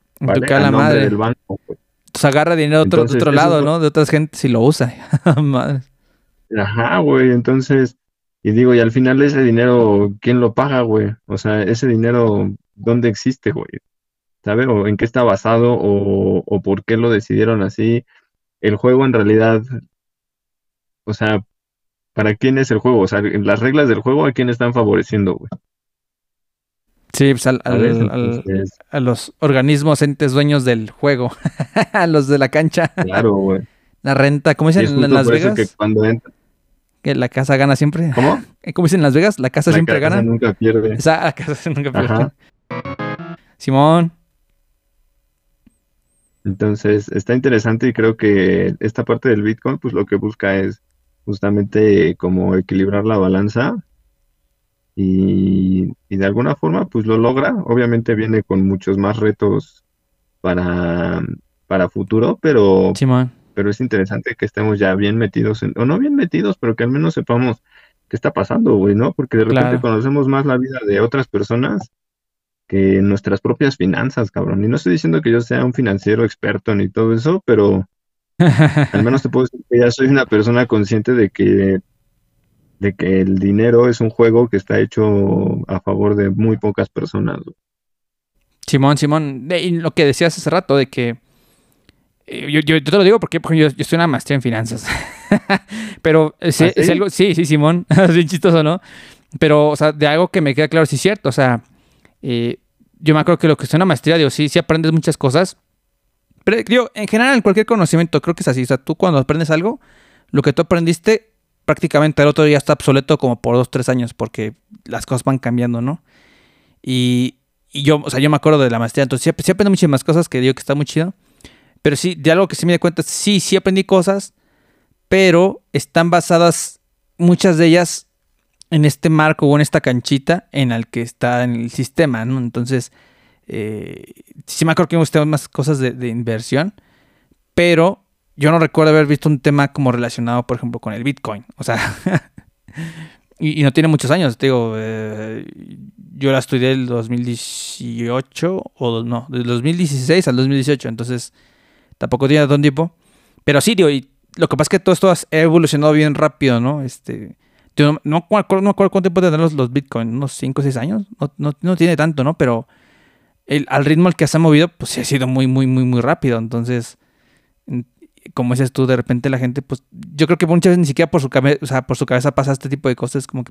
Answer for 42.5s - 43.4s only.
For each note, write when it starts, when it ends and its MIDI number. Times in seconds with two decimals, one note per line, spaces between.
42.71 42.80 47
42.71 42.80 52
42.71 42.80 58
42.71 42.80 71
42.71 42.80 73
42.71 42.80 86
42.85 42.94 42
42.85 42.94 48
42.85 42.94 61
42.85 42.94 73
42.99 43.15 47
42.99 43.15 51
42.99 43.15 56
42.99 43.15 63
42.99 43.15 68
42.99 43.15 72
43.19 43.34 52
43.19 43.34 53